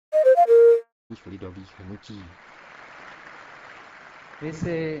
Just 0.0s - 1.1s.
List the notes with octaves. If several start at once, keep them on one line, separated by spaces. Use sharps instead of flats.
D#5
C5
F5
A#4